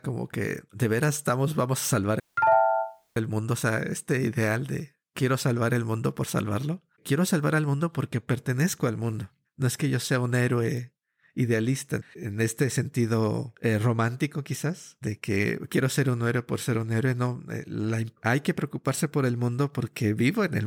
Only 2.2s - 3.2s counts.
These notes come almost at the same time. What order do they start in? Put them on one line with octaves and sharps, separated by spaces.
F6 A5 E5 G5